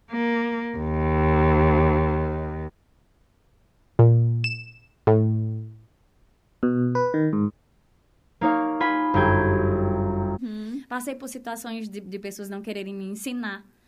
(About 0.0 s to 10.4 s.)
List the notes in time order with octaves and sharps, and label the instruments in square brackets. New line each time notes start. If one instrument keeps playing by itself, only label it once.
[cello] A#3
D#2
[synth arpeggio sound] A#2
E7
A2
[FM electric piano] B2
B4
D#3
G#2
[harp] A#3 D#4 C#5 F5
F4 G#5 B5
G1 F#2 G5 G#6